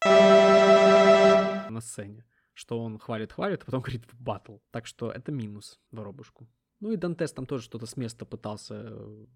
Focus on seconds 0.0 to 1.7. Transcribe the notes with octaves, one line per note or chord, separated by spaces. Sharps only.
G3 E5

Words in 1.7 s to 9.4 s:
на сцене, что он хвалит-хвалит, а потом говорит в батл. Так что это минус воробушку. Ну и Дантес там тоже что-то с места пытался э,